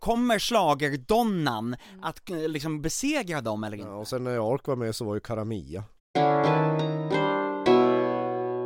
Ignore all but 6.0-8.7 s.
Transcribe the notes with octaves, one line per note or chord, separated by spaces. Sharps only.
D3 C#4 D4 E4
D#3 E4 B4 A5
A#5
G3 D4 C5
B2 E4 C#5 E5